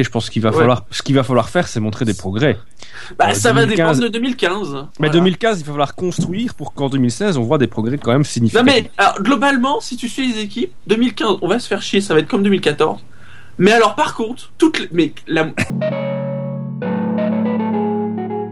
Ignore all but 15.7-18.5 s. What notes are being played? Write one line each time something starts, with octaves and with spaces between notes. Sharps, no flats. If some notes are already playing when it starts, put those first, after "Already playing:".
Already playing: C#3 F#3 A3
D#5
C#5
A2 F#3 A3 B4
D#5
C#5
B4
A4
G#4
F#4
G#4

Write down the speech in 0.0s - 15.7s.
Je pense qu'il va Ouais. falloir, ce qu'il va falloir faire, c'est montrer des progrès. Bah, Euh, ça va 2015. dépendre de 2015. Mais Voilà. 2015, il va falloir construire pour qu'en 2016, on voit des progrès quand même Non significatifs. mais alors, globalement, si tu suis les équipes, 2015, on va se faire chier, ça va être comme 2014. Mais alors par contre, toutes les- mais la,